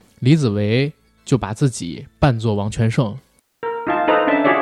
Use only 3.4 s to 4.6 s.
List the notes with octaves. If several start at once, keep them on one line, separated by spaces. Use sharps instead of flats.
A#4
D#4 F4 A5
D#4 A4 B4 C5 D#5 A#5
C#4 D4 E5 A5
F4 F#4 G#4 C#5 D5 E5